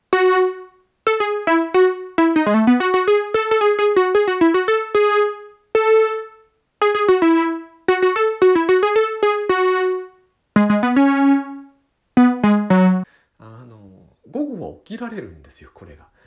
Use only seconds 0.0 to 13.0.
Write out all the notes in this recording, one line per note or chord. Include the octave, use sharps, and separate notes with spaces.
F#4
A4
G#4
E4
F#4
E4
D#4
G#3
A3
B3
F#4
F#4
G#4
A4
A4
G#4
G#4
F#4
G#4
F#4
E4
F#4
A4
G#4
A4
G#4
G#4
F#4
E4
F#4
F#4
A4
F#4
E4
F#4
G#4
A4
G#4
F#4
G#3
G#3
B3
C#4
B3
G#3
F#3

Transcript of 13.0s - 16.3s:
あの午後は起きられるんですよこれが。